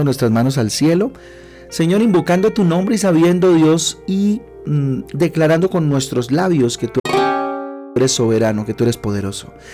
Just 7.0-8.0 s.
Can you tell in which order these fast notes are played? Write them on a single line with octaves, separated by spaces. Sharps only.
D#5 C#5 G4 C#4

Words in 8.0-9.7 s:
eres soberano, que tú eres poderoso,